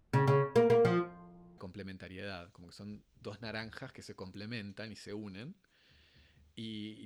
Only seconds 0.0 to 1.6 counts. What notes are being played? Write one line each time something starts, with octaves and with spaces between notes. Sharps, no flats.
C#3
C#3
A#3
A#3
F3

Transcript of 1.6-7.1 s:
complementariedad, como que son dos naranjas que se complementan y se unen. Y,